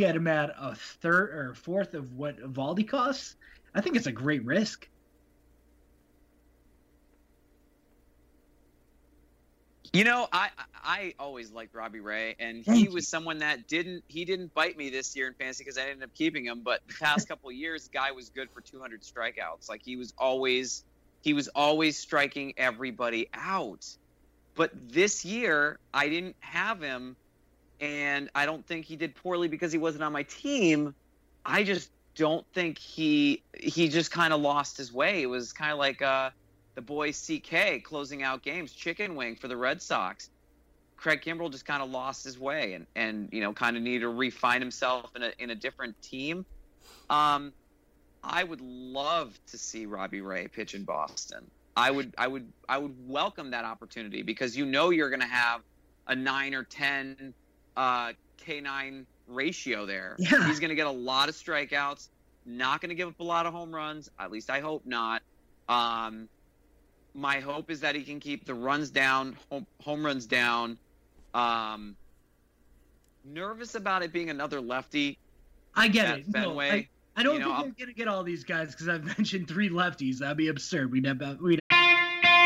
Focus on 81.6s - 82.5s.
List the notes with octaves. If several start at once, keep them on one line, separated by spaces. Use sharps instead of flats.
F4
F4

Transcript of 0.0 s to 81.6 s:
get him at a third or fourth of what Eovaldi costs, I think it's a great risk. You know, I I always liked Robbie Ray, and he was someone that didn't he didn't bite me this year in fantasy because I ended up keeping him. But the past couple of years, guy was good for 200 strikeouts. Like he was always he was always striking everybody out. But this year, I didn't have him, and I don't think he did poorly because he wasn't on my team. I just don't think he he just kind of lost his way. It was kind of like uh, the boy CK closing out games, chicken wing for the Red Sox. Craig Kimbrel just kind of lost his way and, and you know kind of needed to refine himself in a in a different team. Um, I would love to see Robbie Ray pitch in Boston. I would I would I would welcome that opportunity because you know you're going to have a nine or ten uh, K nine ratio there. Yeah. He's going to get a lot of strikeouts. Not going to give up a lot of home runs. At least I hope not. Um, my hope is that he can keep the runs down, home, home runs down. Um, nervous about it being another lefty. I get it. No, I, I don't you know, think I'm gonna get all these guys because I've mentioned three lefties. That'd be absurd. We'd have we'd